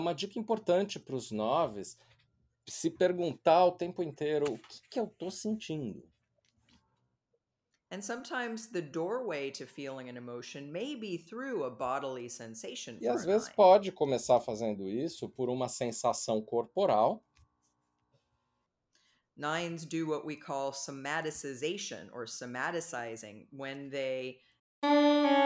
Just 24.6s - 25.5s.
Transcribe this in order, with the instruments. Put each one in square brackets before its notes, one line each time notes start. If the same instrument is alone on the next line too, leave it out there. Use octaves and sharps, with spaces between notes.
[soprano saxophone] D4
C#4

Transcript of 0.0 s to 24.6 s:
é uma dica importante para os noves se perguntar o tempo inteiro o que, que eu estou sentindo. And sometimes the doorway to feeling an emotion may be through a bodily sensation E às vezes pode começar fazendo isso por uma sensação corporal, Nines do what we call somaticization or somaticizing when they